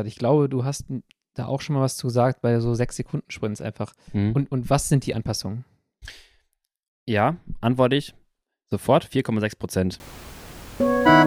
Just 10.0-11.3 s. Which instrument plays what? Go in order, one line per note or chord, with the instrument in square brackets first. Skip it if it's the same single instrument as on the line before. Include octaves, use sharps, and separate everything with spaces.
[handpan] B3 C#5
[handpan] D#3 D#4 [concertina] E4 F#5 B5